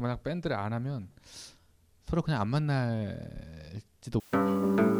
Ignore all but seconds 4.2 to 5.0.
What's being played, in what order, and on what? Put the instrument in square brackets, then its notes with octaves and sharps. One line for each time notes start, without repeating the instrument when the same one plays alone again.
[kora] G2 [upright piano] C#4
[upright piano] G3
[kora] A2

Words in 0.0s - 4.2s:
만약 밴드를 안 하면 서로 그냥 안 만날지도